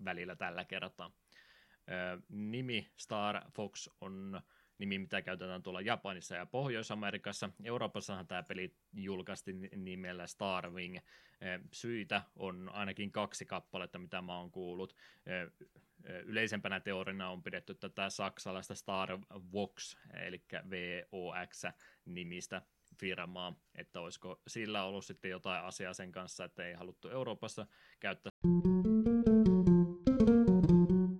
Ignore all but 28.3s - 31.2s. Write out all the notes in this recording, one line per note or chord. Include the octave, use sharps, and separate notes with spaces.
F3
F#3
A3
A#3
A3
F#3
F3
C4
A3
A#3
F#3
D#3
F3
F#3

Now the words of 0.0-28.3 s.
välillä tällä kertaa. Nimi Star Fox on nimi, mitä käytetään tuolla Japanissa ja Pohjois-Amerikassa. Euroopassahan tämä peli julkaistiin nimellä Starwing. Syitä on ainakin kaksi kappaletta, mitä mä oon kuullut. Yleisempänä teorina on pidetty tätä saksalaista Star Vox, eli VOX-nimistä firmaa, että olisiko sillä ollut sitten jotain asiaa sen kanssa, että ei haluttu Euroopassa käyttää